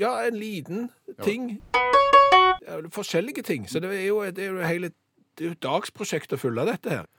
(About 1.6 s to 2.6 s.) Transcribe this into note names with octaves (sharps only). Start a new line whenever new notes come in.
B3
C#5
C#5
F#4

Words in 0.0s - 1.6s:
Ja, en liten ting.